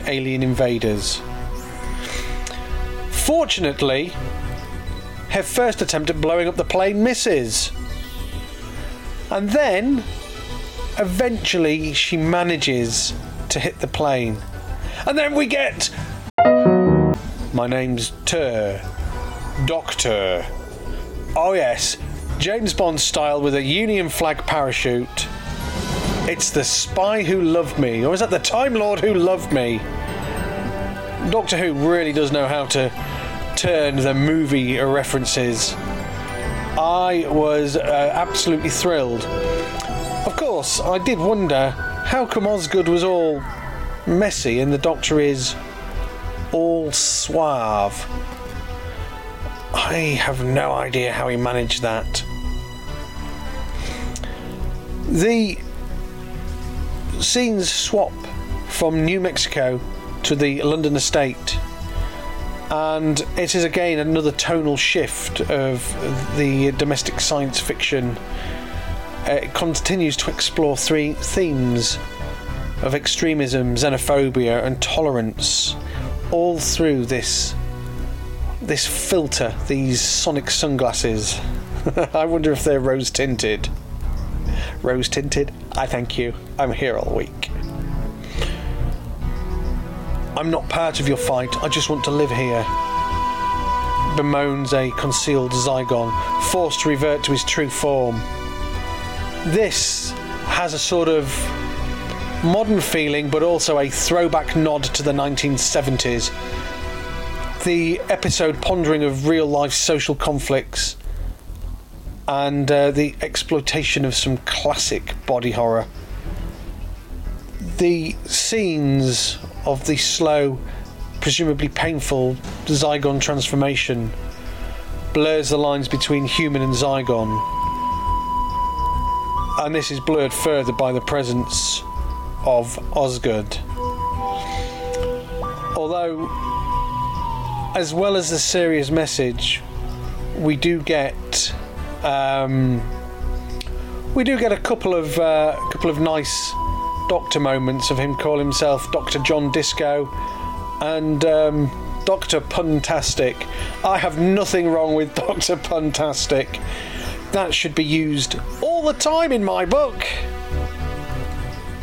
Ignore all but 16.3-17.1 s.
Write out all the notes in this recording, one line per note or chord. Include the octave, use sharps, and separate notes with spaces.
F5
B3 D#5
F#3
D#2